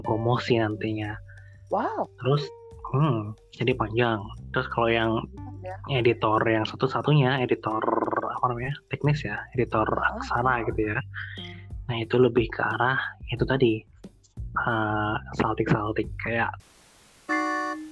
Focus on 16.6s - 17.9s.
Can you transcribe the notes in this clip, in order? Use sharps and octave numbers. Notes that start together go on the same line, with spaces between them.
D#4 F#4 D5 A6 C7